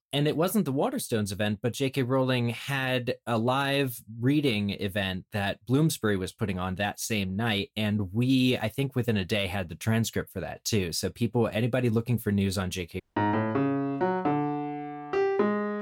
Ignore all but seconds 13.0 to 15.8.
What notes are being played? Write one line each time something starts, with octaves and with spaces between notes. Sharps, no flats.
G#2
A2
C#3
F#3
D3
G4
G#3